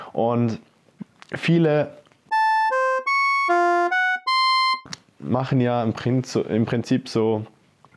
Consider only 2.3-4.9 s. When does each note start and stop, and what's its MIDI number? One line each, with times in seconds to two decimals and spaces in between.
2.32 2.69 81
2.71 2.98 72
3.07 3.48 85
3.49 3.87 65
3.91 4.15 78
4.27 4.73 84